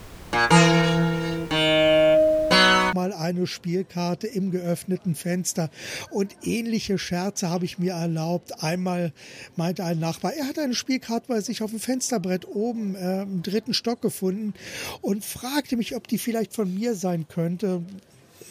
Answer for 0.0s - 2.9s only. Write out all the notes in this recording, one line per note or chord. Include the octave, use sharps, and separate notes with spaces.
A#2
E3 A#4
D#3
F#3 B3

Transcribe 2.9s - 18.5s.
mal eine Spielkarte im geöffneten Fenster und ähnliche Scherze habe ich mir erlaubt. Einmal meinte ein Nachbar, er hat eine Spielkarte bei sich auf dem Fensterbrett oben äh, im dritten Stock gefunden und fragte mich, ob die vielleicht von mir sein könnte.